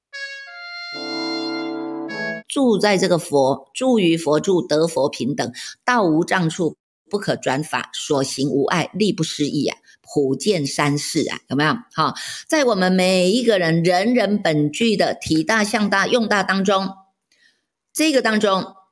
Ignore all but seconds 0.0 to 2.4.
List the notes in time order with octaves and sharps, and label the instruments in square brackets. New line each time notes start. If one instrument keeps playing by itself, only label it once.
[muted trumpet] C#5
F5
[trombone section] D3 C4 E4
[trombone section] E3 G#3 A3 [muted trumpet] C#5